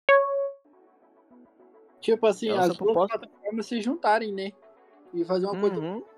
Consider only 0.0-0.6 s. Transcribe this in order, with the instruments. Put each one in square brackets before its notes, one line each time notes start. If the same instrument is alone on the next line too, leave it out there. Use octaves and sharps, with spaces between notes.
[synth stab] C#5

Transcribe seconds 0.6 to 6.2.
Tipo assim, Ela as só duas proposta- plataformas se juntarem, né? E fazer uma coisa Uhum.